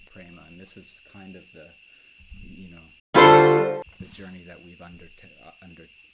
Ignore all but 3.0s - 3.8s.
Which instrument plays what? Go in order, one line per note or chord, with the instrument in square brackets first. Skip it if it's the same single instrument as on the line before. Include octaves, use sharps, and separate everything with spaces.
[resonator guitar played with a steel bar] D3 G3 F4 F#4 A4 C5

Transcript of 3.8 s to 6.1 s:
the journey that we've under uh, under